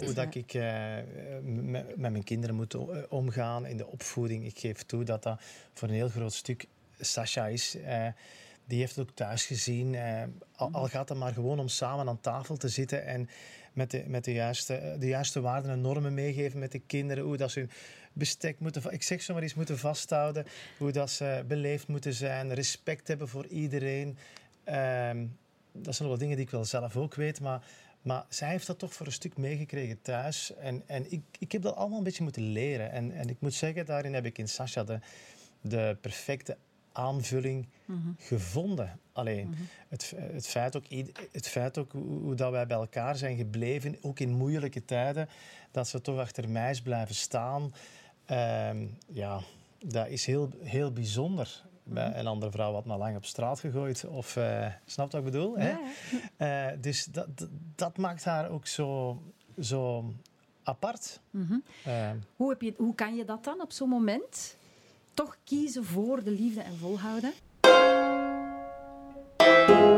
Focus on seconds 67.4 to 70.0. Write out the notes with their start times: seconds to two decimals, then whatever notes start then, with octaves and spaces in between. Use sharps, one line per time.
67.64 C#4 C5 F5
69.40 E3 C5 E5
69.68 G#3 F4 G#4